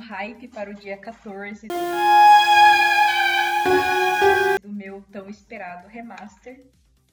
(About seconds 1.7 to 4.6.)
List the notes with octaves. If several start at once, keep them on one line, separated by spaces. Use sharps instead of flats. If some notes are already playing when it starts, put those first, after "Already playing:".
Already playing: F4
G#5
G5
G#5
F#4
G4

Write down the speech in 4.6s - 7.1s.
do meu tão esperado remaster